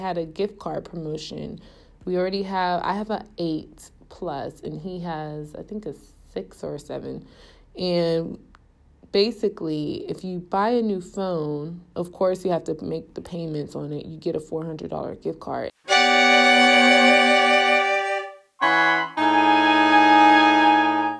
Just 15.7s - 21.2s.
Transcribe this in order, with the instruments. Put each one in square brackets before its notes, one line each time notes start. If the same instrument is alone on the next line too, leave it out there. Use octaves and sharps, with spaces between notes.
[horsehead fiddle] B3 C#5 [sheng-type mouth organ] G4 [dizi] D5 [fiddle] F#5
[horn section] E3 C#4 F#5 B5 C6
A2 D#4 G#4 G#5